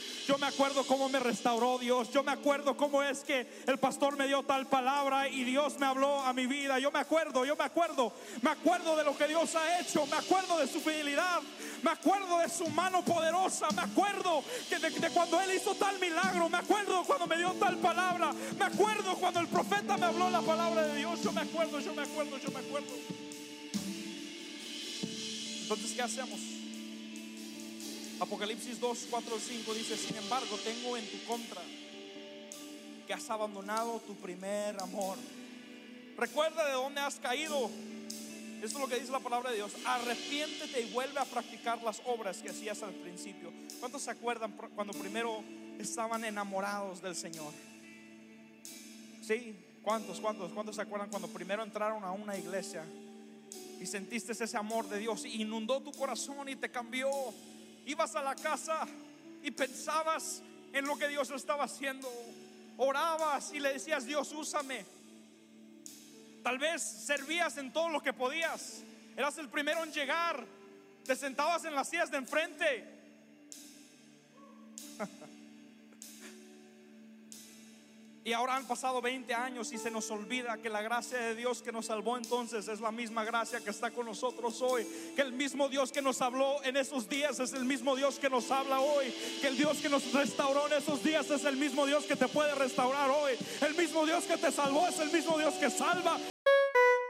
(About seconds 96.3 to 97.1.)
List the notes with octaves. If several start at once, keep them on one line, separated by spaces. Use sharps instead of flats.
C#5
B4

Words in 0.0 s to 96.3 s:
Yo me acuerdo cómo me restauró Dios. Yo me acuerdo cómo es que el pastor me dio tal palabra y Dios me habló a mi vida. Yo me acuerdo, yo me acuerdo. Me acuerdo de lo que Dios ha hecho. Me acuerdo de su fidelidad. Me acuerdo de su mano poderosa. Me acuerdo que de, cuando Él hizo tal milagro. Me acuerdo cuando me dio tal palabra. Me acuerdo cuando el profeta me habló la palabra de Dios. Yo me acuerdo, yo me acuerdo, yo me acuerdo. Entonces, ¿qué hacemos? Apocalipsis 2, 4, 5 dice, sin embargo, tengo en tu contra que has abandonado tu primer amor. Recuerda de dónde has caído esto es lo que dice la palabra de Dios. Arrepiéntete y vuelve a practicar las obras que hacías al principio. ¿Cuántos se acuerdan cuando primero estaban enamorados del Señor? ¿Sí? ¿Cuántos, cuántos, cuántos se acuerdan cuando primero entraron a una iglesia y sentiste ese amor de Dios y inundó tu corazón y te cambió? Ibas a la casa y pensabas en lo que Dios estaba haciendo. Orabas y le decías, Dios, úsame. Tal vez servías en todo lo que podías. Eras el primero en llegar. Te sentabas en las sillas de enfrente. Y ahora han pasado 20 años y se nos olvida que la gracia de Dios que nos salvó entonces es la misma gracia que está con nosotros hoy. Que el mismo Dios que nos habló en esos días es el mismo Dios que nos habla hoy. Que el Dios que nos restauró en esos días es el mismo Dios que te puede restaurar hoy. El mismo Dios que te salvó es el mismo Dios que salva.